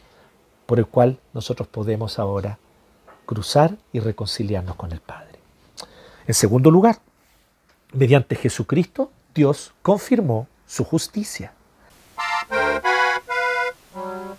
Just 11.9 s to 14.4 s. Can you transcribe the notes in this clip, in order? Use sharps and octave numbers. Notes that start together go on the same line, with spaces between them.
F5 A5 A#5 C6 D6 E6
D2 A3 A#4 C5 G5
F#4 B4 F5 F#5 G#5 B5
B4 F5
F#3 G3